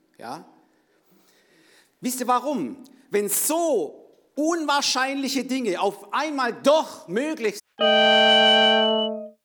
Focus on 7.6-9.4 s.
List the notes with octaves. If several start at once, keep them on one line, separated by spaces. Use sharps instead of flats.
A3 D#5 G5 F#7